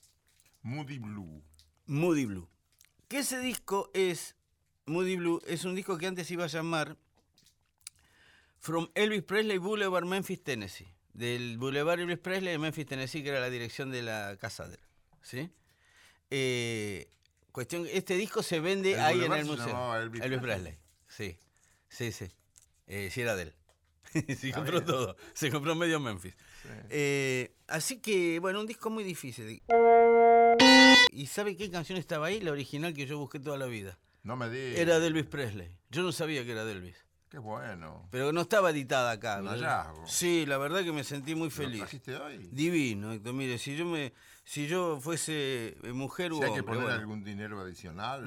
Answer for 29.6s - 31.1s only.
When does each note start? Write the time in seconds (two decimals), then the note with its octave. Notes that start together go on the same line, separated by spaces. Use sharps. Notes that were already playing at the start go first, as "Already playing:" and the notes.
29.70 A#3 F5
30.61 C4 B4 A#5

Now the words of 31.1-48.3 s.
¿Y sabe qué canción estaba ahí? La original que yo busqué toda la vida. No me digas. Era de Elvis Presley. Yo no sabía que era de Elvis. Qué bueno. Pero no estaba editada acá. Un ¿no? hallazgo. Sí, la verdad que me sentí muy ¿Lo feliz. trajiste hoy? Divino, Héctor. Mire, si yo me, si yo fuese eh, mujer u Si hay que poner bueno, algún dinero adicional.